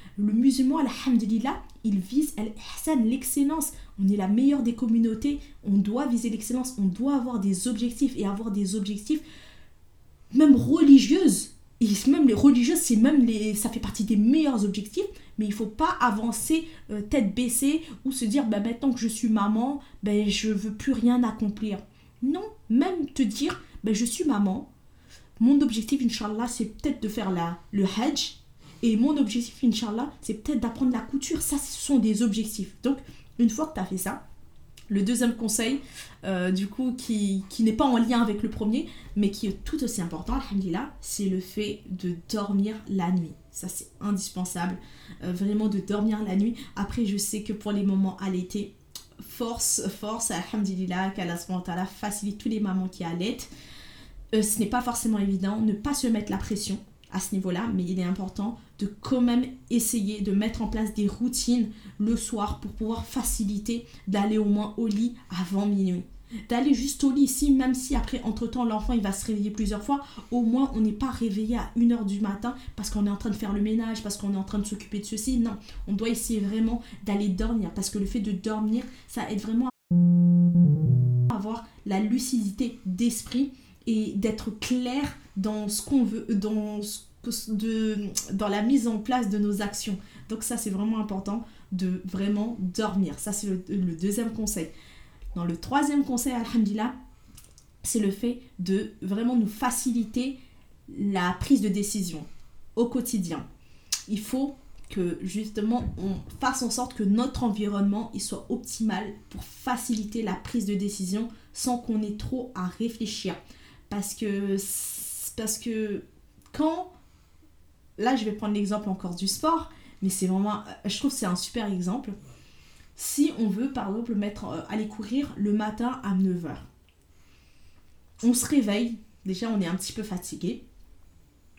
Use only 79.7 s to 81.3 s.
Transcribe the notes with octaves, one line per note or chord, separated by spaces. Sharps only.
F3
F3
D3
D#3
B2